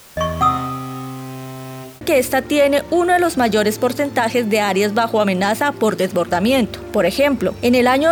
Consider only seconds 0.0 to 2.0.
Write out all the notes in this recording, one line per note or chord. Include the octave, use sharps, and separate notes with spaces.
E2 D#5 C#6
C3 F#5 D#6 E6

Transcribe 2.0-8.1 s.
que esta tiene uno de los mayores porcentajes de áreas bajo amenaza por desbordamiento. Por ejemplo, en el año